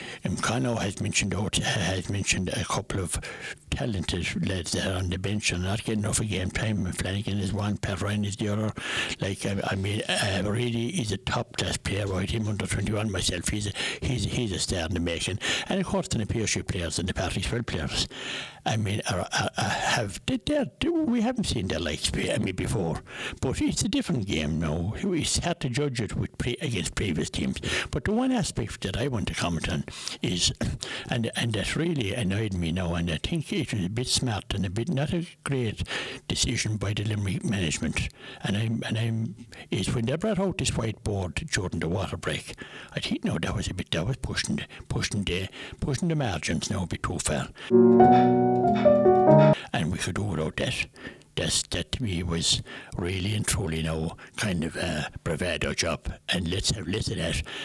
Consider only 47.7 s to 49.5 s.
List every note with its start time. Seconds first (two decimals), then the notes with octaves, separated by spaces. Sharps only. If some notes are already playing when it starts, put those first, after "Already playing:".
Already playing: A#2 F#3
48.00 B2 F#3 F#5
48.63 B2 F5
48.67 G#3
48.85 D5
49.05 F#4
49.27 D3 G#3 D#4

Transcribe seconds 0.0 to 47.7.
um, has mentioned out has mentioned a couple of talented lads that are on the bench and not getting enough of game time. Flanagan is one, Pat Ryan is the other. Like I, I mean, uh, really, he's a top class player. Right, him under twenty one myself. He's a, he's he's a star in the making, and of course the PSU players and the Patrickswell players. I mean, are, are, are have they, we haven't seen their likes I mean, before, but it's a different game now. It's hard to judge it with pre, against previous teams. But the one aspect that I want to comment on is, and and that really annoyed me now, and I think it was a bit smart and a bit not a great decision by the Limerick management. And I'm and I'm is when they brought out this whiteboard during the water break. I think no, that was a bit that was pushing the, pushing the pushing the margins now a bit too far,